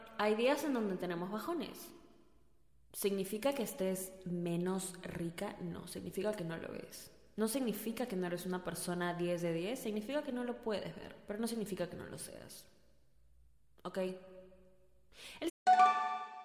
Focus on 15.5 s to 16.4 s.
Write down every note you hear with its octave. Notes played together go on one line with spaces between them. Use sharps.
F#5
A5
D6
A5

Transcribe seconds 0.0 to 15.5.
hay días en donde tenemos bajones. ¿Significa que estés menos rica? No, significa que no lo ves. No significa que no eres una persona 10 de 10, significa que no lo puedes ver, pero no significa que no lo seas. ¿Ok? El